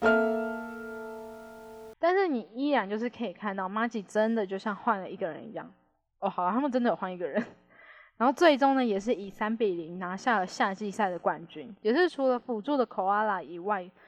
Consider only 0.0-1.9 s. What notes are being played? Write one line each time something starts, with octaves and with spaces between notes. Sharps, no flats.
A#3 A4 E5 F6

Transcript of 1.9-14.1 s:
但是你依然就是可以看到，Magi 真的就像换了一个人一样。哦，好了，他们真的有换一个人。然后最终呢，也是以三比零拿下了夏季赛的冠军，也是除了辅助的 Koala 以外，